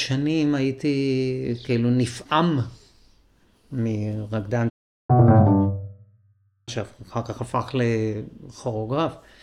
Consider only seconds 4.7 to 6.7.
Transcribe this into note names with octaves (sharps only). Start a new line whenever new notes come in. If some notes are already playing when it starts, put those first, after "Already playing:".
B2
A#2
A2
G#2
G2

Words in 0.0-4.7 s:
שנים הייתי כאילו נפעם מרקדן